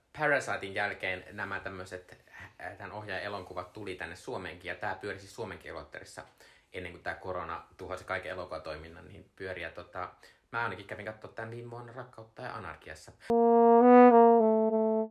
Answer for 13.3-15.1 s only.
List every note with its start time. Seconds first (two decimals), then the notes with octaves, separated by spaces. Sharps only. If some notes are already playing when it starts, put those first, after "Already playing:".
Already playing: A#3
13.81 B3
14.11 A#3
14.40 A3
14.71 A3